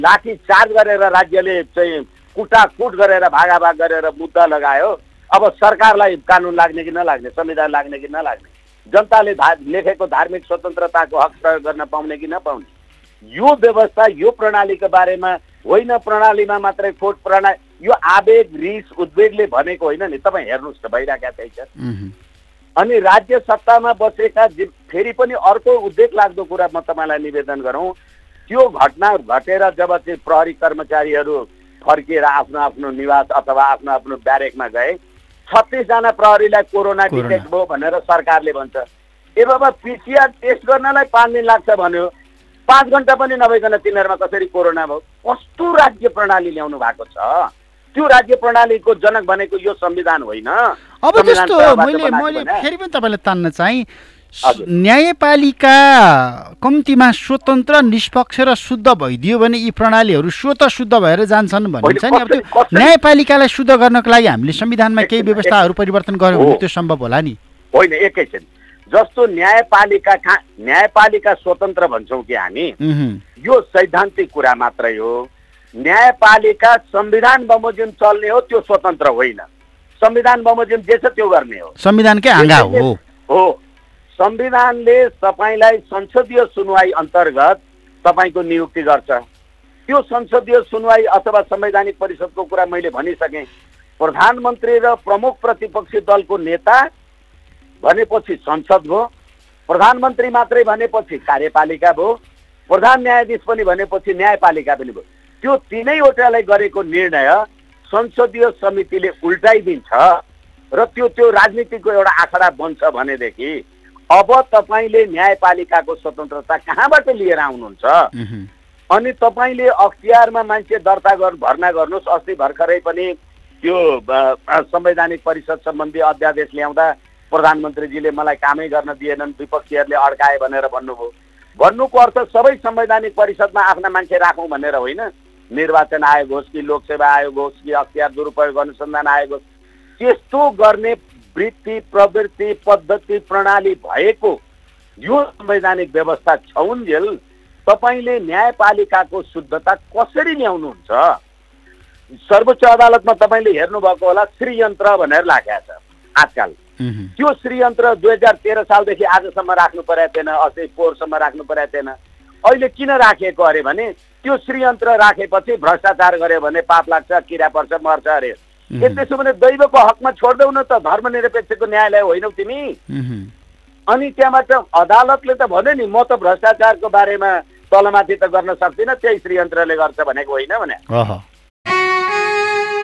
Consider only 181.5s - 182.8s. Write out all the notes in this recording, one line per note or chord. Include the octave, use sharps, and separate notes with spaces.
F#4
G#4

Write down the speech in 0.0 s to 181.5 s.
लाठी चार्ज गरेर राज्यले चाहिँ कुटाकुट गरेर भागाभाग गरेर मुद्दा लगायो। अब सरकारलाई कानुन लाग्ने कि नलाग्ने संविधान लाग्ने कि नलाग्ने? जनताले धा लेखेको धार्मिक स्वतन्त्रताको हक प्रयोग गर्न पाउने कि नपाउने? यो व्यवस्था यो प्रणालीको बारेमा होइन प्रणालीमा मात्रै खोट प्रणाली यो आवेग रिस उद्वेगले भनेको होइन नि। तपाईँ हेर्नुहोस् त भइरहेका त्यही छ उहुँ, अनि राज्य सत्तामा बसेका फेरि पनि अर्को उद्वेग लाग्दो कुरा म तपाईँलाई निवेदन गरौँ। त्यो घटना घटेर जब चाहिँ प्रहरी कर्मचारीहरू फर्किएर आफ्नो आफ्नो निवास अथवा आफ्नो आफ्नो ब्यारेकमा गए छत्तिसजना प्रहरीलाई कोरोना। डिटेक्ट भयो भनेर सरकारले भन्छ। ए बाबा पिसिआर टेस्ट गर्नलाई पाँच दिन लाग्छ भन्यो। पाँच घन्टा पनि नभइकन तिनीहरूमा कसरी कोरोना भयो कस्तो राज्य प्रणाली ल्याउनु भएको छ त्यो राज्य प्रणालीको जनक भनेको यो संविधान होइन अब जस्तो मैले मैले। फेरि पनि तपाईँलाई तान्न चाहिँ। न्यायपालिका कम्तीमा स्वतन्त्र निष्पक्ष र शुद्ध भइदियो भने यी प्रणालीहरू स्वत शुद्ध भएर जान्छन् भनिन्छ नि अब त्यो न्यायपालिकालाई शुद्ध गर्नको लागि हामीले संविधानमा केही व्यवस्थाहरू परिवर्तन गऱ्यौँ भने। त्यो सम्भव होला नि होइन एकैछिन जस्तो न्यायपालिका कहाँ न्यायपालिका स्वतन्त्र भन्छौँ कि हामी यो सैद्धान्तिक कुरा मात्रै हो। न्यायपालिका संविधान बमोजिम चल्ने हो त्यो स्वतन्त्र होइन। संविधान बमोजिम जे छ त्यो गर्ने हो। संविधानकै आँगा हो। हो। संविधानले तपाईँलाई संसदीय सुनवाई अन्तर्गत तपाईँको नियुक्ति गर्छ। त्यो संसदीय सुनवाई अथवा संवैधानिक परिषदको कुरा मैले भनिसकेँ। प्रधानमन्त्री र प्रमुख प्रतिपक्षी दलको नेता भनेपछि संसद भयो प्रधानमन्त्री मात्रै भनेपछि कार्यपालिका भयो प्रधान न्यायाधीश पनि भनेपछि न्यायपालिका पनि भयो। त्यो तिनैवटालाई गरेको निर्णय संसदीय समितिले उल्टाइदिन्छ र त्यो त्यो राजनीतिको एउटा आँकडा बन्छ भनेदेखि अब तपाईँले न्यायपालिकाको स्वतन्त्रता कहाँबाट लिएर आउनुहुन्छ? अनि तपाईँले अख्तियारमा मान्छे दर्ता गर्नु भर्ना गर्नुहोस्। अस्ति भर्खरै पनि त्यो संवैधानिक परिषद सम्बन्धी अध्यादेश ल्याउँदा प्रधानमन्त्रीजीले मलाई कामै गर्न दिएनन् विपक्षीहरूले अड्काए भनेर भन्नुभयो। भन्नुको अर्थ सबै संवैधानिक परिषदमा आफ्ना मान्छे राखौँ भनेर होइन। निर्वाचन आयोग होस् कि लोकसेवा आयोग होस् कि अख्तियार दुरुपयोग अनुसन्धान आयोग होस् त्यस्तो गर्ने वृत्ति प्रवृत्ति पद्धति प्रणाली भएको यो संवैधानिक व्यवस्था छौन्जेल तपाईँले न्यायपालिकाको शुद्धता कसरी ल्याउनुहुन्छ? सर्वोच्च अदालतमा तपाईँले हेर्नुभएको होला श्रीयन्त्र भनेर राखेको छ आजकल। त्यो श्रीयन्त्र दुई हजार तेह्र सालदेखि आजसम्म राख्नु परेको थिएन अझै पोहोरसम्म राख्नु परेको थिएन। अहिले किन राखिएको अरे भने त्यो श्रीयन्त्र राखेपछि भ्रष्टाचार गर्यो भने पाप लाग्छ किरा पर्छ मर्छ अरे। त्यसो भने दैवको हकमा छोड्देऊ न त धर्मनिरपेक्षको न्यायालय होइनौ तिमी। उहुँ, अनि त्यहाँबाट अदालतले त भन्यो नि म त भ्रष्टाचारको बारेमा तलमाथि त गर्न सक्दिनँ त्यही श्रीयन्त्रले गर्छ भनेको होइन भने।